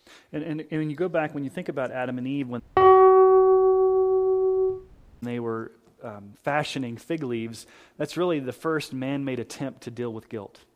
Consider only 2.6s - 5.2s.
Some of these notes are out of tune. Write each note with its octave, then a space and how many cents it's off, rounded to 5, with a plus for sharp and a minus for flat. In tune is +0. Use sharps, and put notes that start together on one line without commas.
F#4 +35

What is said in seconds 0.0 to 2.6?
And, and, and when you go back, when you think about Adam and Eve, when